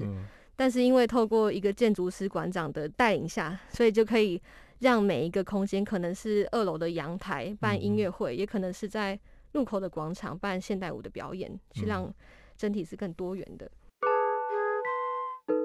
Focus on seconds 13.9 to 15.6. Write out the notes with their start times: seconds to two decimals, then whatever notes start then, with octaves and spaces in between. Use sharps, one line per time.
14.03 G#4 B4 A5 D6
14.50 G#4
14.85 C6 B6
15.48 D#4 A4 B4